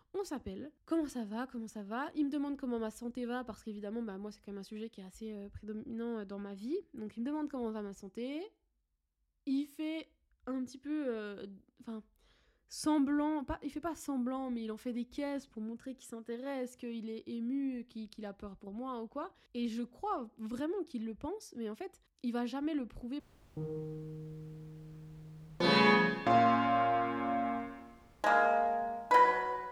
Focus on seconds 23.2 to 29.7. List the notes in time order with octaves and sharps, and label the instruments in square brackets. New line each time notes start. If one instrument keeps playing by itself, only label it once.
[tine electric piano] D#3
[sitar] C#3 B3 [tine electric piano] F3 G3 A3
[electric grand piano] A#2 C#4 F5 C6
[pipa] G#3 A#3
F#3 B4